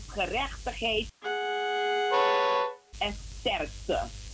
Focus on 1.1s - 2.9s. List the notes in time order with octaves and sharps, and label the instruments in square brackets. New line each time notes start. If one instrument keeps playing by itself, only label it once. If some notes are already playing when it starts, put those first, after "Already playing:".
[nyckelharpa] G#4 F#5
[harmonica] B4 C#5 A5